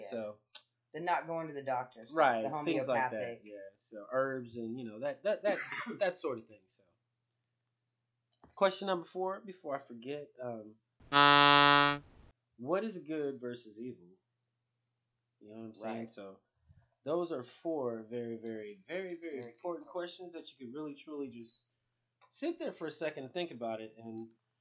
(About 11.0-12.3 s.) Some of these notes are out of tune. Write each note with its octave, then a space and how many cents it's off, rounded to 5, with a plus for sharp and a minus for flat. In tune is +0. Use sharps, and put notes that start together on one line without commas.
D3 -35